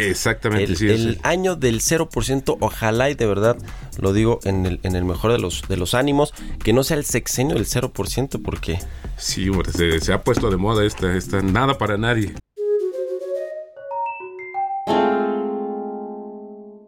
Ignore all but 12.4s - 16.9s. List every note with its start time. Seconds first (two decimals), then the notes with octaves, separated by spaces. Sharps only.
12.57 G#4
12.79 F#4
12.93 C5
13.08 F#4
13.20 C#5
13.35 D#5
13.77 C#5
13.91 A#5
14.06 E7
14.20 F#4
14.39 C7
14.54 G5
14.87 G#3 A3 C4 F4